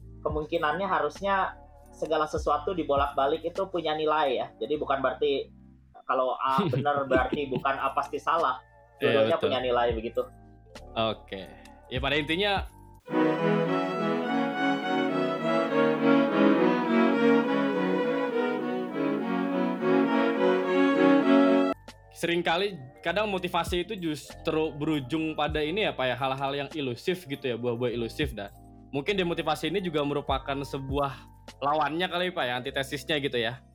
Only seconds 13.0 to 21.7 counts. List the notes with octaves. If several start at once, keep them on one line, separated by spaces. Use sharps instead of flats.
D#3 F#3 B3 B4
E3 G#3 B3
F#3 C#4 E5
E3 G#3 B3
E3 A#3 C#4 F#5
E3 G#3 C#4 F#5
D#3 F#3 A#3 C#4 F#5
F#3 B3 E5
E3 A#3 C#4 E5
D#3 A#3 C#4 C#5
D#3 A#3 C#4 E4
E3 G#3 C#4 D#4
F#3 B3
F#3 A#3 C#4 E4
D#3 A#3 C#4 A#4
E3 G#3 C#4 B4
D#3 F#3 C#4
E3 A#3 C#4
D#3 G#3 B3 A#4
F#3 B3 F#4
D#3 G#3 C#4 E4
F#3 A#3 C#4 F#4
F#3 B3 E4
E3 A#3 C#4 F#4
E3 A#3 C#4 A#4
F#3 A#3 C#4 B4
F#3 C#4 C#5
D#3 F#3 C#4
F#3 A#3 C#4 E5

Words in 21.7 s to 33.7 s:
sering kali kadang motivasi itu justru berujung pada ini ya Pak ya hal-hal yang ilusif gitu ya, buah-buah ilusif dah. Mungkin demotivasi ini juga merupakan sebuah lawannya kali Pak ya, antitesisnya gitu ya.